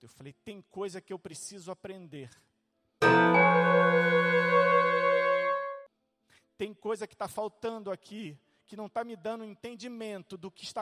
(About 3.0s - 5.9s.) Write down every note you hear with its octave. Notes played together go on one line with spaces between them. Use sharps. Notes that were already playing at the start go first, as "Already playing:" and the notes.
F3 B3 E4 A4 B4 A5 A#5
C5 C#5 G#5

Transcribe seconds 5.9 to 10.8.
tem coisa que está faltando aqui, que não está me dando entendimento do que está